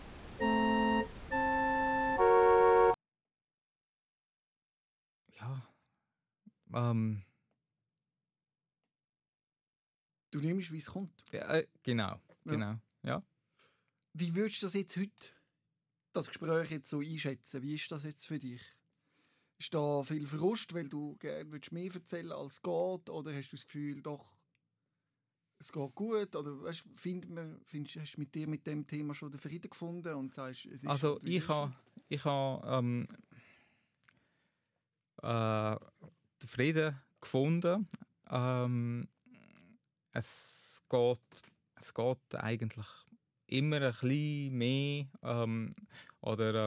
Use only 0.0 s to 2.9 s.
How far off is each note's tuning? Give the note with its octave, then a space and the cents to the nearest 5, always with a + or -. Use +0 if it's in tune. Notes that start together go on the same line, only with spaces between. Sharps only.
A3 +0 C4 +0 A#5 +0
C4 +25 A5 +5
F#4 +0 A#4 -10 C#5 -10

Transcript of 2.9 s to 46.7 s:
Ja. Ähm, Du nimmst, wie es kommt. ja, äh, genau, genau. Ja. Wie würdest du das jetzt heute, das Gespräch jetzt so einschätzen? Wie ist das jetzt für dich? Ist da viel Frust, weil du gerne mehr erzählen als es geht? Oder hast du das Gefühl, doch, es geht gut? Oder weißt, find, findest, hast du mit dir mit dem Thema schon den Frieden gefunden und sagst, es ist Also ich habe ich ha, ähm, äh, Frieden gefunden. Ähm, es, geht, es geht eigentlich immer ein bisschen mehr. Ähm, oder